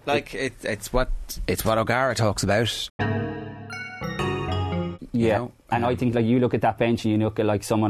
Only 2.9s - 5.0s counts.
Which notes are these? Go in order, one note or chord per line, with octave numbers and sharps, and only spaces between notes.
B1 G#2 C#3 A3 A#3
F#5 F6
C2 E3 A#6
G1 C2 C#3 F#4 A#5 D#6
F#2 G#4
F3